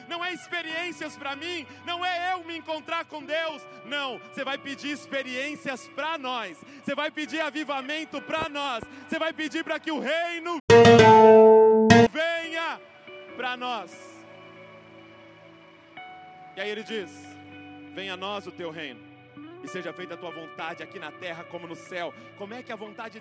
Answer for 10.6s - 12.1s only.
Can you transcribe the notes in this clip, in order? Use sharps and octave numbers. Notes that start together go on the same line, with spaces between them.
A#3
A#3
A3
A#3